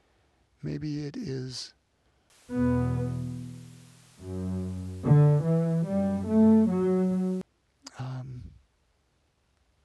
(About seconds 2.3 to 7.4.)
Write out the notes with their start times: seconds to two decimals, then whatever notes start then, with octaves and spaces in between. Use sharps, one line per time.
2.52 E2 B2 B3
4.19 F#2
5.03 D3
5.45 E3
5.86 F#2 G3
6.28 A3
6.71 F#3